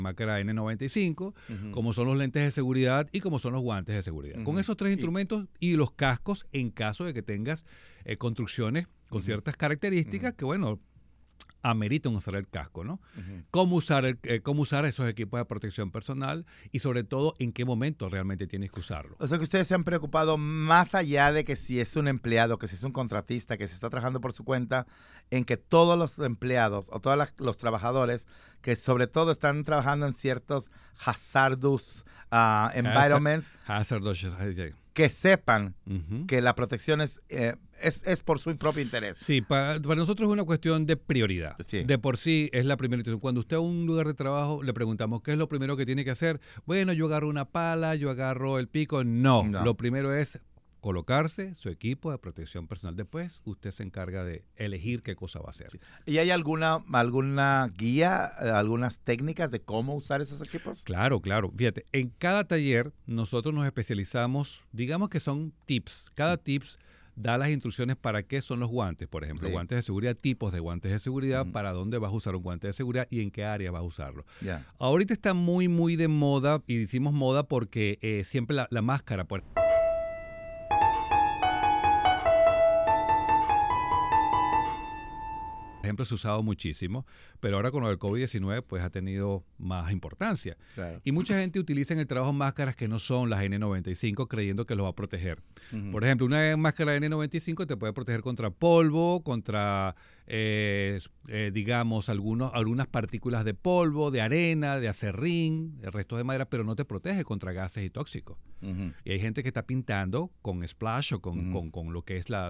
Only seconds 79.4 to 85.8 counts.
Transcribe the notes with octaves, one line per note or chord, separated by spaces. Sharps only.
E5
G#5
A5
G#5
F#5
G#5
G#5
F#5
E5
E5
A5
A5
A5
G#5
B5
B5
A5
B5
A5